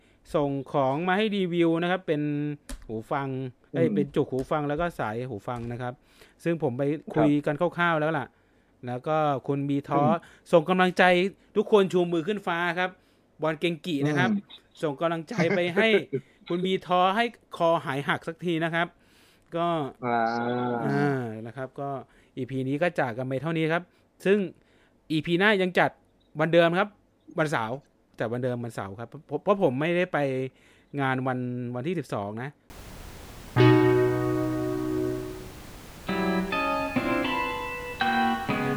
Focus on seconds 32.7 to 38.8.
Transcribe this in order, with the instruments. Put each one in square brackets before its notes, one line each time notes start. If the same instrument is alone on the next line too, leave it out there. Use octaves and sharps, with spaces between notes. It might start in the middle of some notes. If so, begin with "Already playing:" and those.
[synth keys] B2 D#4 F#4
[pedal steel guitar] F#3 G3 E4
C#4 D#5 A5
C4 D4 E4 F4 C5
B4 A5 B5 C6
A#3 E4 F#4 G5 G6
C#3 G#3 B3 C#4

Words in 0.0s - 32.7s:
ส่งของมาให้รีวิวนะครับ เป็นหูฟังเอ้ยเป็นจุกหูฟังแล้วก็สายหูฟังนะครับซึ่งผมไปคุยกันคร่าวๆแล้วล่ะแล้วก็คุณบีทอส่งกำลังใจทุกคนชูมือขึ้นฟ้าครับบอลเกงกีนะครับส่งกำลังใจไปให้คุณบีทอให้คอหายหักสักทีนะครับก็อ่าอ่านะครับ ก็ EP นี้ก็จากกันไปเท่านี้ครับ ซึ่ง EP หน้ายังจัด วันเดิมครับวันเสาร์จัดวันเดิมวันเสาร์ครับเพราะเพราะผมไม่ได้ไปงานวันวันที่สิบสองนะ